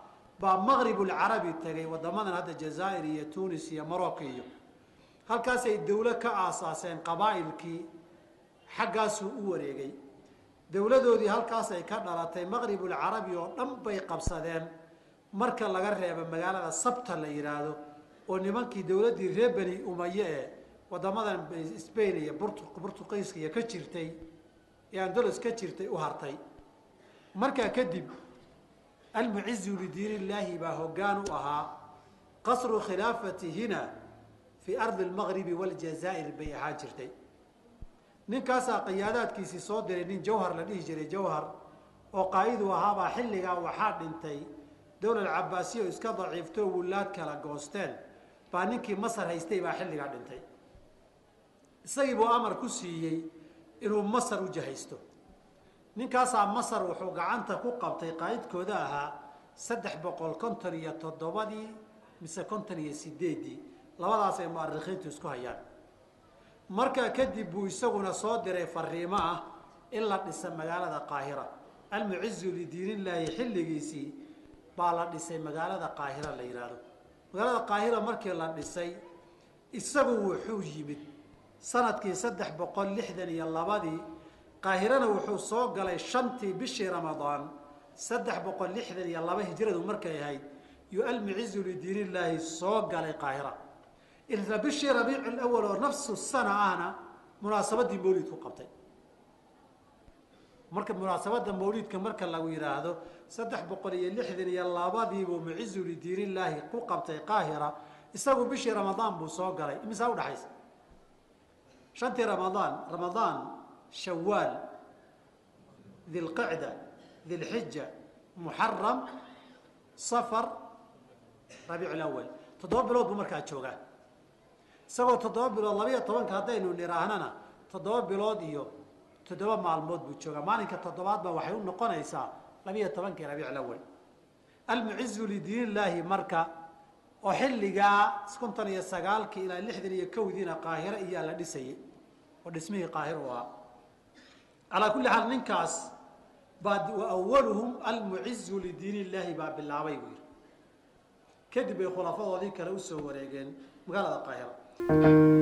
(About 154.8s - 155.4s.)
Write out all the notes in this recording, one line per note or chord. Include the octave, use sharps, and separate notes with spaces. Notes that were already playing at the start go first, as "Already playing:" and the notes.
Already playing: F4
D#3
D#3